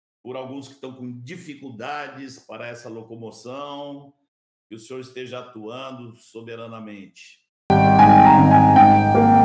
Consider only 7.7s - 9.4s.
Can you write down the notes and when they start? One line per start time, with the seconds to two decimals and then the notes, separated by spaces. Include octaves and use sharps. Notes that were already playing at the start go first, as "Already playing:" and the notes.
Already playing: G#1 G3 G5
7.99 G#2 G#5
8.25 A#5
8.38 G#1
8.51 G#5
8.76 G#2 G5
9.15 A#3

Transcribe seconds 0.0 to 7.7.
por alguns que estão com dificuldades para essa locomoção, que o Senhor esteja atuando soberanamente.